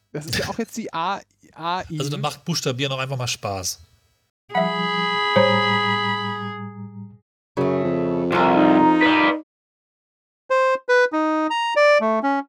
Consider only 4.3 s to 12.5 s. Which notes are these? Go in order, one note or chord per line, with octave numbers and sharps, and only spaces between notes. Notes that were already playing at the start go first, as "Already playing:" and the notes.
F3 G3 G#4 E5 F#5 B5
A2 G3 C5 C#5 A#5
F#2 C#3 A3
F2
C2 F4 A#4
D#4
B4 D5
C5
B4
D#4
A#5
D5
A3
C#4